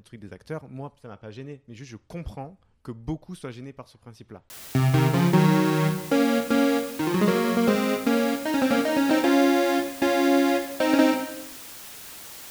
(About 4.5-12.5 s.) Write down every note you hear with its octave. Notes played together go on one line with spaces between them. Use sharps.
C3
C3 D#3
C#3 F3
D#3 F#3
A#3 C#4
A#3 C#4
D#3
F3
F#3
G#3
F#3 A#3
A#3
G#3 C4
A#3 C#4
D#4
C#4
C4
A#3 C#4
D#4
C#4
C4 D#4
C#4 F4
C#4 F4
C4 D#4
C#4
C4 D#4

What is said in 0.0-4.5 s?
truc des acteurs, moi ça m'a pas gêné, mais juste je comprends que beaucoup soient gênés par ce principe-là.